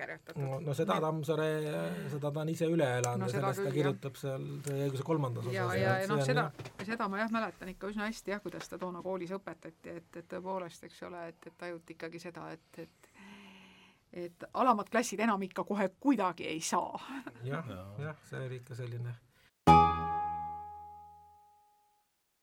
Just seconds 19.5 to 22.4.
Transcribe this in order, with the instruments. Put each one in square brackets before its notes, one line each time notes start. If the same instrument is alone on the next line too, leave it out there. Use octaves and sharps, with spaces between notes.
[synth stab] E2 [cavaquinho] G#4 G#5 D6